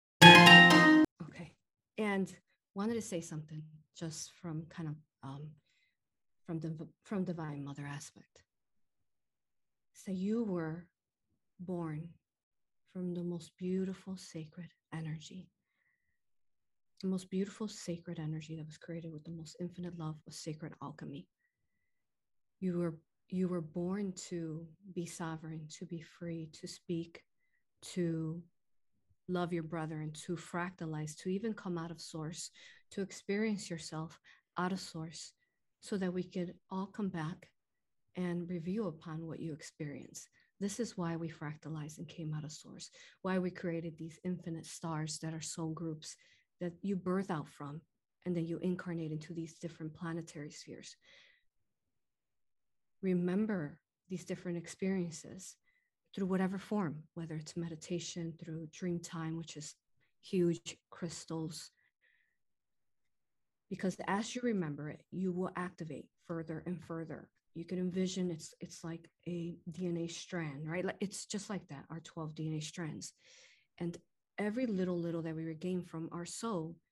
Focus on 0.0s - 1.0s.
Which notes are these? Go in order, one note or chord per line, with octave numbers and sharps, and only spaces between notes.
F3 G#5
C6
C4 A#5
D#4 C6